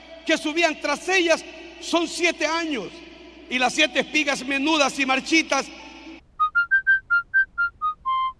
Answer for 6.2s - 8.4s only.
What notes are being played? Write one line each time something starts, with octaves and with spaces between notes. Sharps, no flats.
D#6
F6
G6
G6
F6
G6
F6
D#6
C6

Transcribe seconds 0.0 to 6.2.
que subían tras ellas son siete años. Y las siete espigas menudas y marchitas